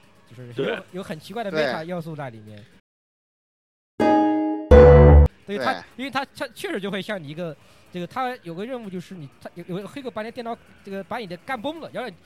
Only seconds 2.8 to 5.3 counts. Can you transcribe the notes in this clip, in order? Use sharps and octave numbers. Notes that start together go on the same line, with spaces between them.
D#4 G#4
D2 B4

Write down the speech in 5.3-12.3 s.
对它，因为它它确实就会像你一个这个，它有个任务就是你它有有个黑客把你电脑这个把你的干崩了，然后